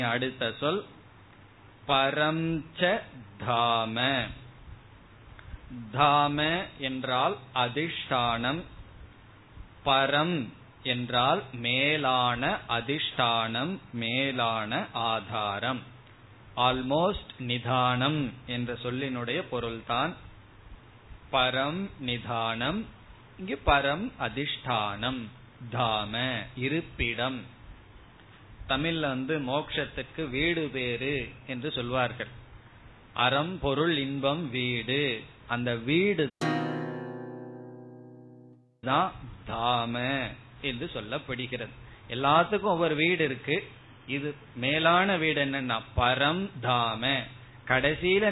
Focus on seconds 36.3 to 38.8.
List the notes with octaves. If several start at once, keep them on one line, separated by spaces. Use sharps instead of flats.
B2 D#3 C4 D#4 F4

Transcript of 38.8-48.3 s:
தான் தாம என்று சொல்லப்படுகிறது. எல்லாத்துக்கும் ஒவ்வொரு வீடு இருக்கு. இது மேலான வீடு என்னன்னா பரம் தாம. கடைசியில